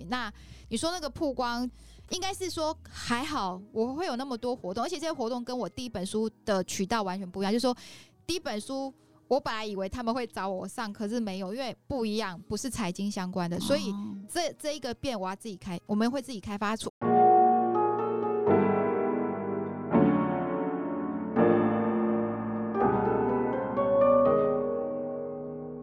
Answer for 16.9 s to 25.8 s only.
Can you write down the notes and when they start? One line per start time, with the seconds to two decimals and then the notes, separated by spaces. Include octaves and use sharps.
17.01 A#2 F3 G#3 F#4
17.74 G#4
17.98 A4
18.22 G#4
18.47 G#2 D#3 G3 B3 E4 A4
19.91 F2 D3 F#3 A3 C#4
21.36 A1 A2 F3 A#3 D4 A4
22.74 G4
22.80 C#2 B2 G3 B3 G#4
23.05 A4
23.29 B4
23.53 C5
23.77 C#5
24.01 D5
24.25 D#3 G#3 D#5